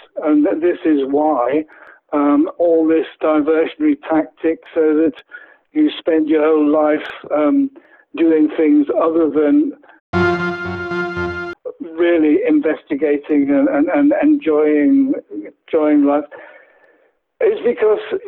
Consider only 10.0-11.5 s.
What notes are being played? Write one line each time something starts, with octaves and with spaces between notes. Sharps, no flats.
F#2 F3 F4
F3
F#2
F3
F2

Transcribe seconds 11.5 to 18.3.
really investigating and, and, and enjoying enjoying life is because